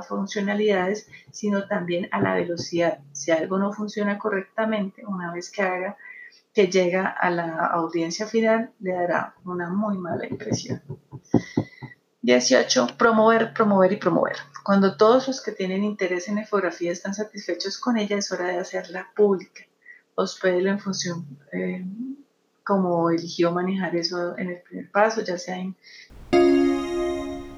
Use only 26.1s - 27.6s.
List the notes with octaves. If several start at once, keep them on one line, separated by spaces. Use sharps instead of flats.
C#4 F4 D#5 F5 D#6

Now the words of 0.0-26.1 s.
funcionalidades, sino también a la velocidad. Si algo no funciona correctamente, una vez que haga que llega a la audiencia final, le dará una muy mala impresión. 18. Promover, promover y promover. Cuando todos los que tienen interés en infografía están satisfechos con ella, es hora de hacerla pública. Hospédelo en función eh, como eligió manejar eso en el primer paso, ya sea